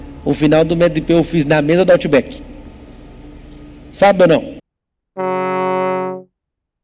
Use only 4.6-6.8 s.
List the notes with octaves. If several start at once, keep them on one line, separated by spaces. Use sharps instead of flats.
C#3 F#3